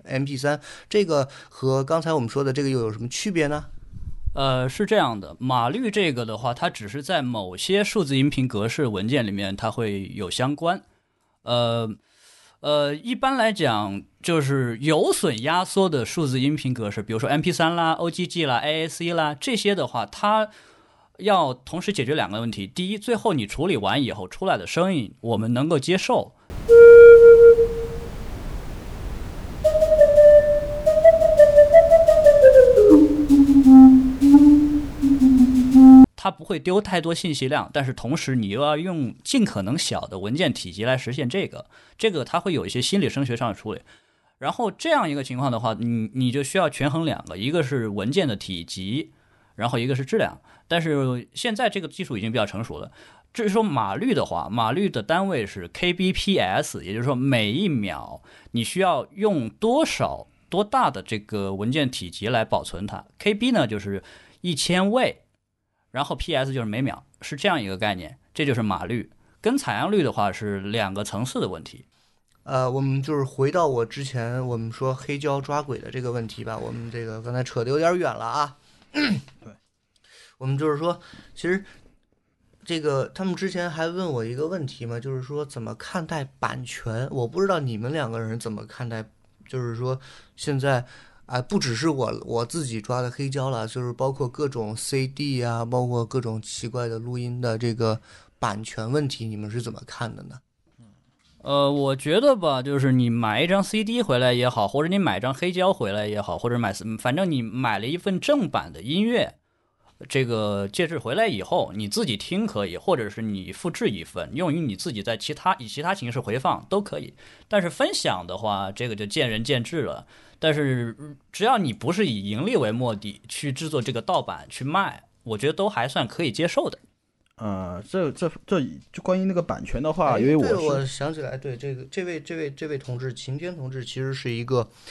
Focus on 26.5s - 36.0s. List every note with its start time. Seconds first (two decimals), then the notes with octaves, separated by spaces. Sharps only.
26.69 A#4
29.65 D#5
29.81 D#5
29.99 D5
30.16 D5
30.86 D#5
31.03 E5
31.21 D#5
31.38 D5
31.56 D5
31.73 E5
31.90 E5
32.07 D#5
32.25 D5
32.42 C5
32.53 C5
32.59 B4
32.77 G#4
32.89 D#4
32.94 D4
33.29 C#4
33.47 C#4
33.64 C4
34.22 C#4
34.33 D4
35.02 C#4
35.20 C4
35.38 B3
35.55 B3
35.72 C4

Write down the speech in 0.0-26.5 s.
M P 三，这个和刚才我们说的这个又有什么区别呢？呃，是这样的，码率这个的话，它只是在某些数字音频格式文件里面它会有相关，呃。呃，一般来讲，就是有损压缩的数字音频格式，比如说 MP3 啦、OGG 啦、AAC 啦这些的话，它 要同时解决两个问题：第一，最后你处理完以后出来的声音我们能够接受，